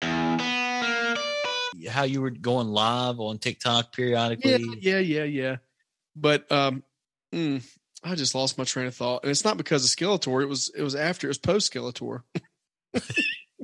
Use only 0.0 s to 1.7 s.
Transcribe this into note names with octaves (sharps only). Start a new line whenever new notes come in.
E2
B3
A#3
D5
B4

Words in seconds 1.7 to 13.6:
how you were going live on TikTok periodically. Yeah, yeah, yeah, yeah. But um, mm, I just lost my train of thought, and it's not because of Skeletor. It was it was after it was post Skeletor.